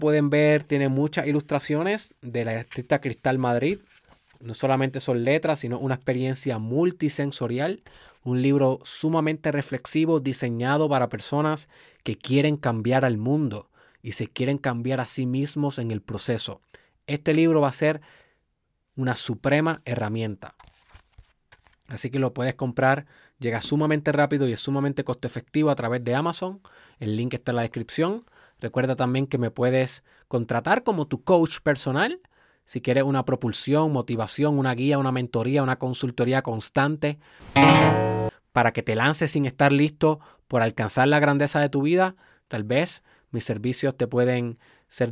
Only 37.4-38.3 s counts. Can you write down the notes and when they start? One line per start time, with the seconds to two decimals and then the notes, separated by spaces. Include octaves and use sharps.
37.56 C#3
37.62 D#3
37.68 F#3
37.74 B2
37.80 A2